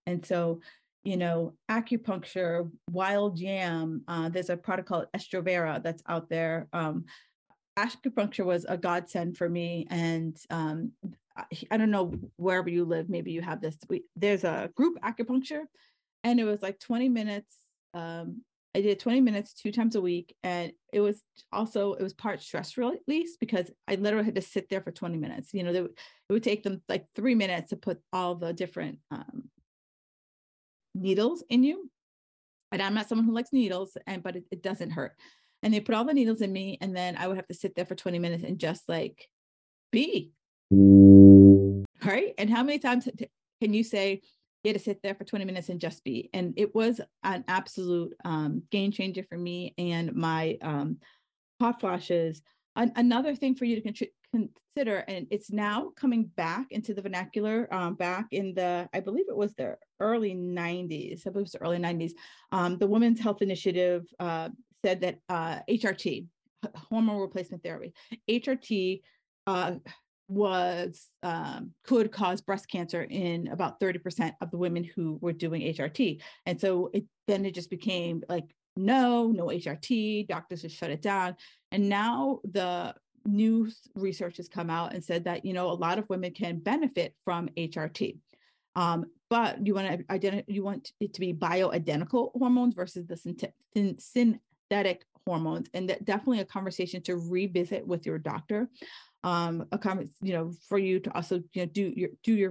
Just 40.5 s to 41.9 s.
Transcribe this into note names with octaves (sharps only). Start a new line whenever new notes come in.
G2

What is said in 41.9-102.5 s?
right. And how many times can you say you had to sit there for 20 minutes and just be? And it was an absolute um, game changer for me and my um, hot flashes. An- another thing for you to con- consider, and it's now coming back into the vernacular, um, back in the, I believe it was the early 90s, I believe it was the early 90s. Um, the Women's Health Initiative uh, said that uh, HRT, hormone replacement therapy, HRT uh, was um, could cause breast cancer in about 30% of the women who were doing HRT. And so it then it just became like no, no HRT, doctors just shut it down. And now the new research has come out and said that you know a lot of women can benefit from HRT. Um, but you want to identify you want it to be bioidentical hormones versus the synthetic hormones and that definitely a conversation to revisit with your doctor um a comment you know for you to also you know do your do your